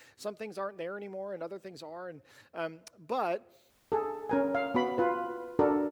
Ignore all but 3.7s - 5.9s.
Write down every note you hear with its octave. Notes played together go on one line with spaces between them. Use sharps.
G#4 A4
C#4 A#4 G#5
F5
B3 F#4 B5
F4 B4
D4 F#4 A4 A#4